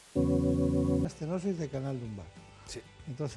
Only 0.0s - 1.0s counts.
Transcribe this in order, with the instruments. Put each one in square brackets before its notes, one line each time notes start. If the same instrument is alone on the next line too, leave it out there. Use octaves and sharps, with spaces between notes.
[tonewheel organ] E2 C#3 F#3 B3 C#4